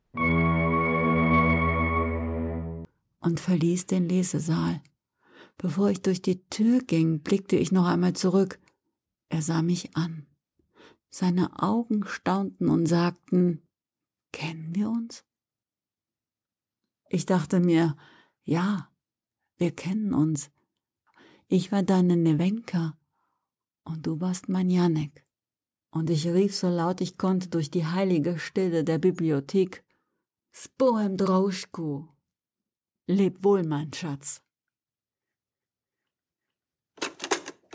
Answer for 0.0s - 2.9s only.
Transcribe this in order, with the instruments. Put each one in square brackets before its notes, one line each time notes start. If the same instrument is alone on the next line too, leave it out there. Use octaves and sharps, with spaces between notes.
[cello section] E2 [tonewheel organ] C#6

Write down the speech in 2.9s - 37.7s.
und verließ den Lesesaal. Bevor ich durch die Tür ging, blickte ich noch einmal zurück. Er sah mich an. Seine Augen staunten und sagten, kennen wir uns? Ich dachte mir, ja, wir kennen uns. Ich war deine Nevenka und du warst mein Janek. Und ich rief so laut ich konnte durch die heilige Stille der Bibliothek, Spoem Droschku. Leb wohl, mein Schatz.